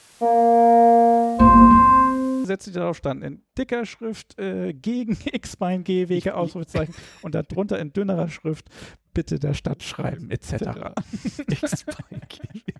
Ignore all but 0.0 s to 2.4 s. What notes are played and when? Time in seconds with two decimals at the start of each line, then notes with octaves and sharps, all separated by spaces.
0.22 A#3
1.39 G1 A#3 C5
1.70 C4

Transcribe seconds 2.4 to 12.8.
Sätze, die darauf standen. In dicker Schrift äh, gegen X-Bein-Gehwege, Ausrufezeichen und darunter in dünnerer Schrift bitte der Stadt schreiben, etc.